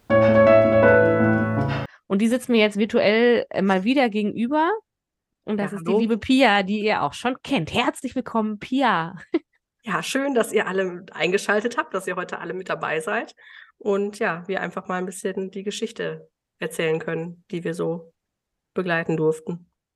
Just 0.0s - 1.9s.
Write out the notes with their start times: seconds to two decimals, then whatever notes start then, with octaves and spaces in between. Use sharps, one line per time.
0.10 A2 C#5
0.28 A3
0.35 C#5
0.46 A2 E5
0.65 A2
0.72 C#5
0.83 A3 B4
1.01 E3
1.20 A2
1.38 A2
1.57 C#3